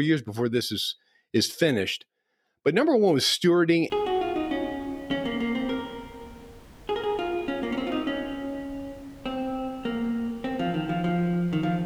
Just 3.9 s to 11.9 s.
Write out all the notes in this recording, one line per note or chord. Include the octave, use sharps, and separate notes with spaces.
G#4
F#4
F4
D#4
C#4
C#4
A#3
A#3
C4
A#4
G#4
A#4
G#4
F4
C#4
A#3
C#4
C4
F4
D#4
C#4
C4
A#3
C4
F3
D#3
F3
F3
D#3
F3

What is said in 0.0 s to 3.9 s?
years before this is is finished. But number one was stewarding